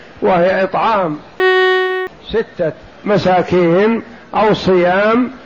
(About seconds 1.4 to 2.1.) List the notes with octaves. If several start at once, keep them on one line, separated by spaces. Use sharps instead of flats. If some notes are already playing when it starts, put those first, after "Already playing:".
Already playing: F#4